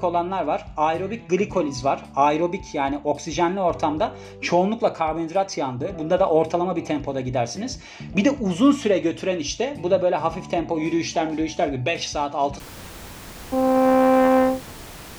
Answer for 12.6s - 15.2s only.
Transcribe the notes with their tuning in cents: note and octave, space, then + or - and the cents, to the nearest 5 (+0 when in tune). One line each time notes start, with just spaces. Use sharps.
C4 -10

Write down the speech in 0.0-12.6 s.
olanlar var. Aerobik glikoliz var. Aerobik yani oksijenli ortamda çoğunlukla karbonhidrat yandı. Bunda da ortalama bir tempoda gidersiniz. Bir de uzun süre götüren işte. Bu da böyle hafif tempo yürüyüşler yürüyüşler gibi 5 saat 6